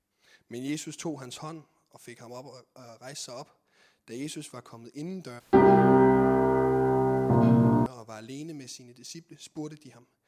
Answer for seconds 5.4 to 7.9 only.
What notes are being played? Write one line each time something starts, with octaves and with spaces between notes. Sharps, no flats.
C2 C3 G3 G4
C2 A#2 F3 F4
D4